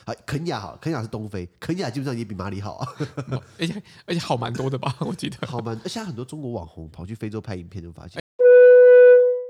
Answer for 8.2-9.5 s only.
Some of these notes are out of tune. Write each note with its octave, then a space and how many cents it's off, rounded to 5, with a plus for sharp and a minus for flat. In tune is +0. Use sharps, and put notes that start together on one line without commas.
B4 +5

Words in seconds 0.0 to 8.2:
啊，肯亚好，肯亚是东非，肯亚基本上也比马里好啊。而且而且好蛮多的吧？我记得好蛮。现在很多中国网红跑去非洲拍影片，就发现。